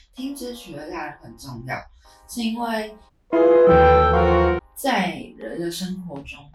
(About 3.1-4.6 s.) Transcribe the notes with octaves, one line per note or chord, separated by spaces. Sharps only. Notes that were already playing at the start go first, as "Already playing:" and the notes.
E4 F4 G#4 B4
D#2 E3 F#3 A4 G5
F3 F4 F#4 A#4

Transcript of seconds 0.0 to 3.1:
停止取悦他人很重要，是因为